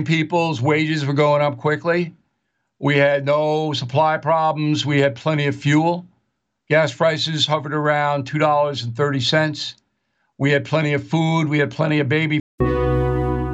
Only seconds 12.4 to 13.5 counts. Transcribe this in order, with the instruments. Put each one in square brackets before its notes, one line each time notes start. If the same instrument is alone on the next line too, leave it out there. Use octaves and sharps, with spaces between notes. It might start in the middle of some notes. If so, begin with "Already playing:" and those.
[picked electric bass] C2 [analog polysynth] B3 [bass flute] D#4 [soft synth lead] F#4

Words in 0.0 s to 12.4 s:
people's wages were going up quickly. We had no supply problems. We had plenty of fuel. Gas prices hovered around $2.30. We had plenty of food. We had plenty of baby